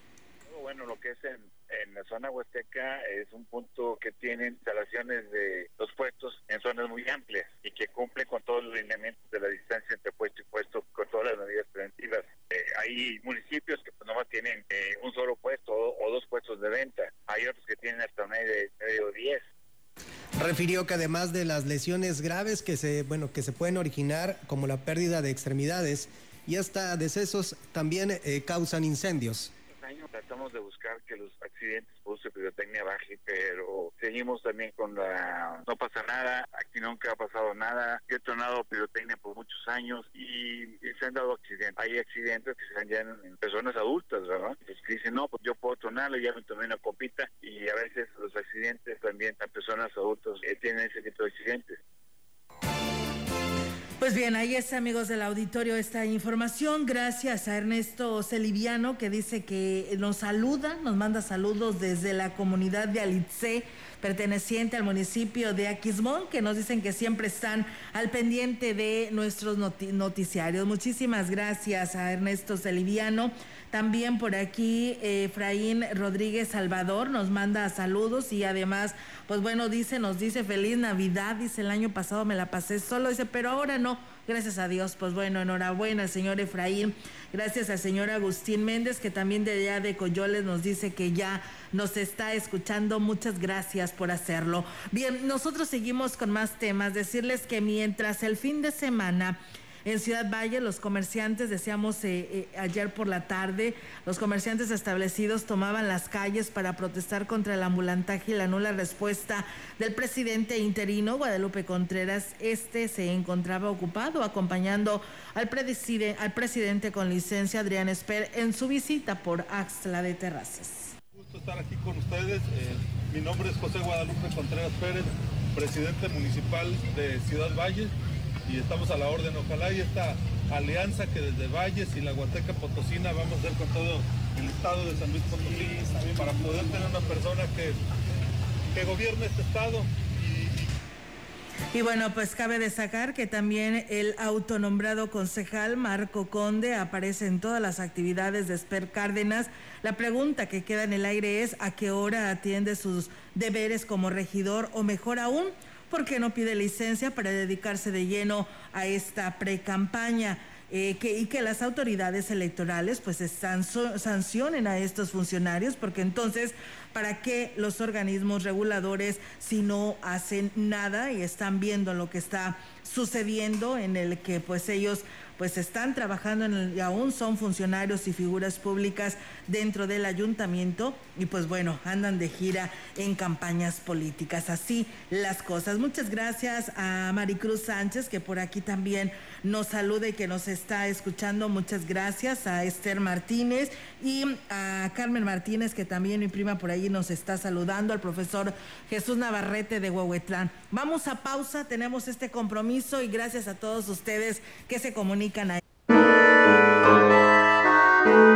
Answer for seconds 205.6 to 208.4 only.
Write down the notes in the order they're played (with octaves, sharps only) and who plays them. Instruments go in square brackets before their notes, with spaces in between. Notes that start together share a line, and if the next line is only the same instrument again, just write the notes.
[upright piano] A#3 D#4 [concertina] A4 B4 D5
[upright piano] G#2
G#2 C5 D6
[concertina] E5 A5 B5
D#4 F#4
[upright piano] A3 [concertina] D#4 G#4 B4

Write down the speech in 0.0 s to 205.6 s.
Bueno, lo que es en, la zona huasteca es un punto que tiene instalaciones de los puestos en zonas muy amplias y que cumple con todos los lineamientos de la distancia entre puesto y puesto con todas las medidas preventivas. Eh, hay municipios que pues nomás tienen eh, un solo puesto o, dos puestos de venta. Hay otros que tienen hasta medio, medio diez. Refirió que además de las lesiones graves que se, bueno, que se pueden originar, como la pérdida de extremidades y hasta decesos, también eh, causan incendios. Tratamos de buscar que los accidentes de pirotecnia baje, pero seguimos también con la... No pasa nada, aquí nunca ha pasado nada. He tronado pirotecnia por muchos años y, se han dado accidentes. Hay accidentes que se dan en personas adultas, ¿verdad? Entonces que dicen, no, pues yo puedo tronarlo, ya me tomé una copita y a veces los accidentes también a personas adultas eh, tienen ese tipo de accidentes. Pues bien, ahí está, amigos del auditorio, esta información. Gracias a Ernesto Celiviano, que dice que nos saluda, nos manda saludos desde la comunidad de Alitze, perteneciente al municipio de Aquismón, que nos dicen que siempre están al pendiente de nuestros noticiarios. Muchísimas gracias a Ernesto Celiviano. También por aquí Efraín Rodríguez Salvador nos manda saludos y además, pues bueno, dice, nos dice feliz Navidad, dice el año pasado me la pasé solo, dice, pero ahora no, gracias a Dios, pues bueno, enhorabuena señor Efraín, gracias al señor Agustín Méndez que también de allá de Coyoles nos dice que ya nos está escuchando, muchas gracias por hacerlo. Bien, nosotros seguimos con más temas, decirles que mientras el fin de semana En Ciudad Valle, los comerciantes, decíamos eh, eh, ayer por la tarde, los comerciantes establecidos tomaban las calles para protestar contra el ambulantaje y la nula respuesta del presidente interino Guadalupe Contreras. Este se encontraba ocupado acompañando al, al presidente con licencia Adrián Esper en su visita por Axtla de Terrazas. Gusto estar aquí con ustedes. Eh, mi nombre es José Guadalupe Contreras Pérez, presidente municipal de Ciudad Valle y estamos a la orden. Ojalá y esta alianza que desde Valles y la Huateca Potosina vamos a hacer con todo el estado de San Luis Potosí para poder tener una persona que, que gobierne este estado y bueno, pues cabe destacar que también el autonombrado concejal Marco Conde aparece en todas las actividades de Esper Cárdenas. La pregunta que queda en el aire es a qué hora atiende sus deberes como regidor o mejor aún, ¿por qué no pide licencia para dedicarse de lleno a esta pre-campaña? Eh, y que las autoridades electorales pues sancionen a estos funcionarios, porque entonces, ¿para qué los organismos reguladores si no hacen nada y están viendo lo que está sucediendo en el que pues ellos pues están trabajando y aún son funcionarios y figuras públicas dentro del ayuntamiento y pues bueno, andan de gira en campañas políticas. Así las cosas. Muchas gracias a Maricruz Sánchez que por aquí también nos saluda y que nos está escuchando. Muchas gracias a Esther Martínez y a Carmen Martínez que también mi prima por ahí nos está saludando, al profesor Jesús Navarrete de Huehuetlán. Vamos a pausa, tenemos este compromiso y gracias a todos ustedes que se comunican a